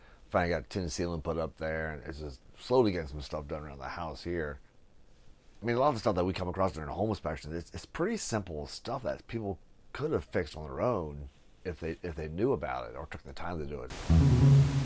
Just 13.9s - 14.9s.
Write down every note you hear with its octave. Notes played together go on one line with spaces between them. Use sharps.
E2
C#3
B2
C#3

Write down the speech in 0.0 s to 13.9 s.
Finally got tin ceiling put up there, and it's just slowly getting some stuff done around the house here. I mean, a lot of the stuff that we come across during a home inspection, it's, it's pretty simple stuff that people could have fixed on their own if they if they knew about it or took the time to do it.